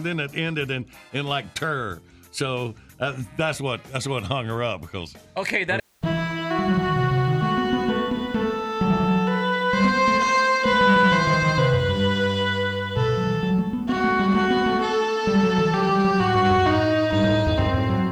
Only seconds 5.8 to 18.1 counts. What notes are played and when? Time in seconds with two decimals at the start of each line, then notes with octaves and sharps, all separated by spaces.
6.03 E3 E4
6.50 F#4
6.59 G3
6.68 F#3
6.77 E3
6.87 D#3
6.96 C3
7.11 C3
7.27 D#3
7.42 A3 F#4
7.57 B3
7.73 B3
7.88 A3 B4
8.11 B3
8.34 A3 A4
8.81 F#3
8.90 E3
9.00 F#3
9.27 B4
9.73 G3 C5
9.84 B3
10.08 A3
10.19 C5
10.65 A3 B4
10.81 G3
10.96 F#3
11.12 E3 C5
11.27 D#3
11.42 D#3
11.58 C3 B4
11.73 F#2
11.89 G2
12.96 B2 A4
13.17 F#3
13.27 E3
13.43 F#3
13.58 A3
13.73 B3
13.89 B3 F#4
14.04 A3
14.19 G3
14.34 A3 F#4
14.50 B3
14.66 A3
14.81 A4
15.27 G3
15.43 F#3
15.58 E3
15.73 F#3 G4
15.89 G3
16.04 F#3
16.20 A2 F#4
16.35 G2
16.51 F#2
16.66 A2 D#4
17.12 G2 D#4
17.24 A2
17.47 E2
17.58 F#2 C4
17.74 A2
17.89 F#3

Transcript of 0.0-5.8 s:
Then it ended in in like tur. So uh, that's what that's what hung her up because Okay, that